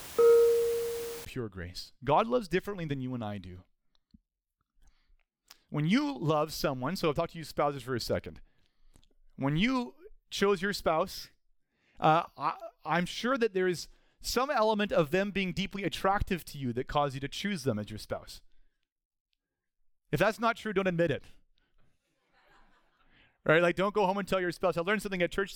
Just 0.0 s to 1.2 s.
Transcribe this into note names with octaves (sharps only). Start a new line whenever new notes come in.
A#4